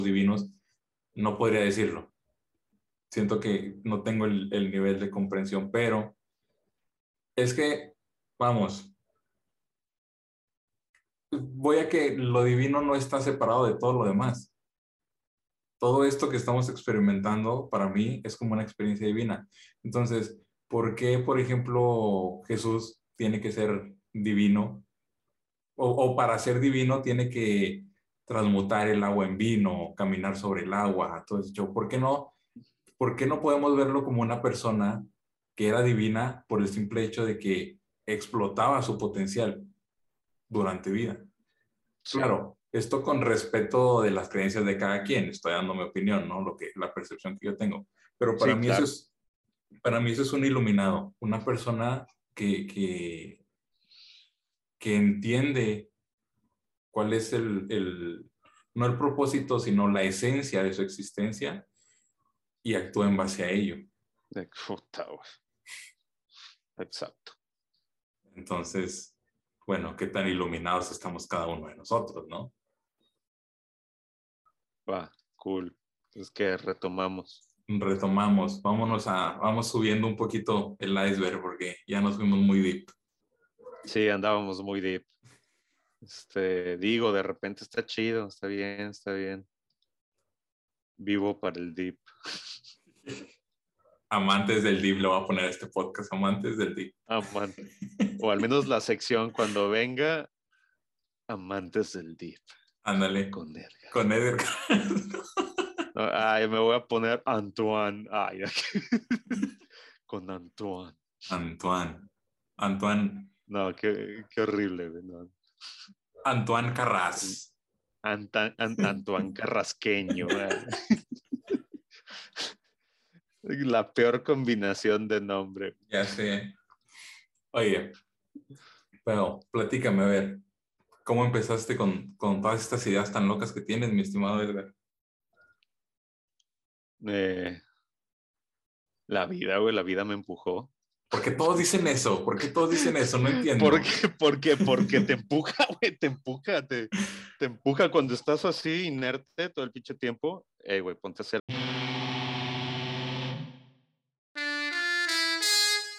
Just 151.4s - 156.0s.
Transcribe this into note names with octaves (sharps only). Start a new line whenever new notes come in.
C3 B3
D4
F4
E4
G#4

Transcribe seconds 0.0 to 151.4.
divinos, no podría decirlo. Siento que no tengo el, el nivel de comprensión, pero es que, vamos, voy a que lo divino no está separado de todo lo demás. Todo esto que estamos experimentando para mí es como una experiencia divina. Entonces, ¿por qué, por ejemplo, Jesús tiene que ser divino? O, para ser divino tiene que transmutar el agua en vino, caminar sobre el agua. Entonces, yo, ¿por qué no, por qué no podemos verlo como una persona que era divina por el simple hecho de que explotaba su potencial? Durante vida. Claro, esto con respeto de las creencias de cada quien, estoy dando mi opinión, ¿no? Lo que, la percepción que yo tengo. Pero para, mí, eso es, para mí eso es un iluminado, una persona que, que, que entiende cuál es el, el, no el propósito, sino la esencia de su existencia y actúa en base a ello. Exacto. Entonces, bueno, qué tan iluminados estamos cada uno de nosotros, ¿no? Va, cool. Es que retomamos. Retomamos, vámonos a, vamos subiendo un poquito el iceberg porque ya nos fuimos muy deep. Sí, andábamos muy deep. Este, digo, de repente está chido, está bien, está bien. Vivo para el deep. Amantes del DIP, lo voy a poner a este podcast, amantes del DIP. Amantes. O al menos la sección cuando venga, amantes del DIP. Ándale. Con Edgar. Con Edgar. ay, me voy a poner Antoine. Ay, con Antoine. Antoine. Antoine. No, qué, qué horrible. Antoine Carras. Antoine Carrasqueño. La peor combinación de nombre. Ya sé. Oye, pero platícame, a ver, ¿cómo empezaste con, con todas estas ideas tan locas que tienes, mi estimado Edgar? Eh, la vida, güey, la vida me empujó. Porque todos dicen eso, ¿por qué todos dicen eso? No entiendo. ¿Por qué? Porque, porque te empuja, güey, te empuja, te, te empuja cuando estás así inerte todo el pinche tiempo. Eh, güey, ponte a hacer